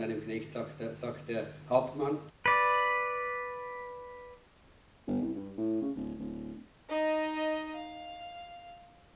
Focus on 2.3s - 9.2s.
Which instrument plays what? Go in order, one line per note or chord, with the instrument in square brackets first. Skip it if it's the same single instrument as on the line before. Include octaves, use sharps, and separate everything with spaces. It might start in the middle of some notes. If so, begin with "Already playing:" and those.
[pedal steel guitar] B4 D5
[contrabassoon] G1
C2
G2
A2
C#3
D1
D1
[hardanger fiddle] D#4 D#5
F5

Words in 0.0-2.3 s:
deinem Knecht, sagt der, sagt der Hauptmann.